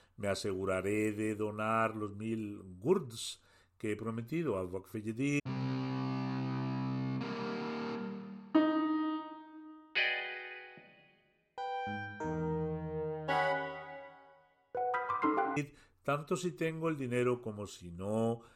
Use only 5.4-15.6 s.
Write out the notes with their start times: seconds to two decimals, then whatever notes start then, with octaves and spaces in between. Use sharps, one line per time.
5.46 C3 G3
7.21 G3 A#3
8.55 D#4
9.95 F#4 G#4 B4 D5 D#5 G5
11.58 B4 G5
11.87 G#2
12.20 E2 D#3 A#4
13.28 C#4 G4 D#5 F#5 B5
14.75 B4 F#5
14.94 B5 D#6 F6 G6 B6
15.09 C6 D6
15.22 C#4 D#4 A4 C6 F6 C7
15.37 G4 F5 G5 F#6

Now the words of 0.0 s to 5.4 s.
me aseguraré de donar los mil gurds que he prometido al Waqf